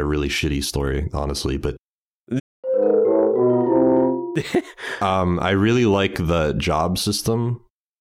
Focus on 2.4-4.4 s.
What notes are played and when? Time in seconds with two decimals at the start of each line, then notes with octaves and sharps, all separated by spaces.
2.64 C5
2.74 G#2 B4
2.83 A#4
2.90 A4
3.04 A2 G4
3.35 B2 F#4
3.50 F4
3.61 F4
3.66 C3 E4
3.97 F4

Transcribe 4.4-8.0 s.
Um, I really like the job system,